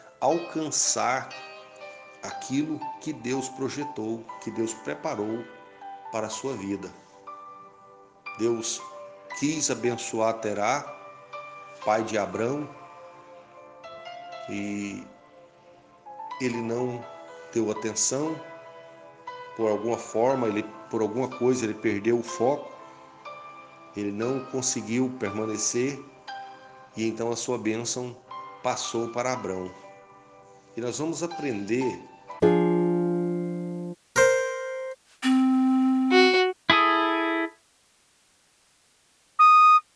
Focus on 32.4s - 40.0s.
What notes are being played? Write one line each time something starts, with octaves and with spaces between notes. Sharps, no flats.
F3 D4 F4 G#4
A#4 C5
C4
F#4
E4 G#4 A4 D#6
D#6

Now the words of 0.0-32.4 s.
alcançar aquilo que Deus projetou, que Deus preparou para a sua vida. Deus quis abençoar Terá, pai de Abrão, e ele não deu atenção, por alguma forma, ele, por alguma coisa, ele perdeu o foco, ele não conseguiu permanecer, e então a sua bênção passou para Abrão. E nós vamos aprender